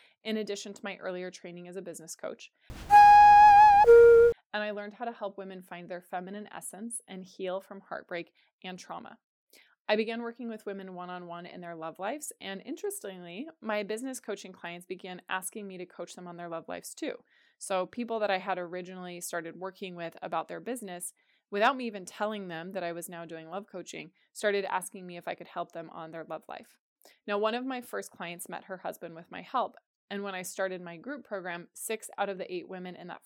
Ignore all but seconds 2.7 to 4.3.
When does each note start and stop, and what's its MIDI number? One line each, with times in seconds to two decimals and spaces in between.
2.91 3.83 80
3.86 4.27 70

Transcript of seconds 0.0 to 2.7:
in addition to my earlier training as a business coach.